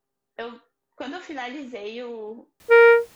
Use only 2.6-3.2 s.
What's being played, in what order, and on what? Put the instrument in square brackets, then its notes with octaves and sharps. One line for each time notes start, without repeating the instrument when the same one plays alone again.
[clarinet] A#4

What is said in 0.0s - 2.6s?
eu, quando eu finalizei o,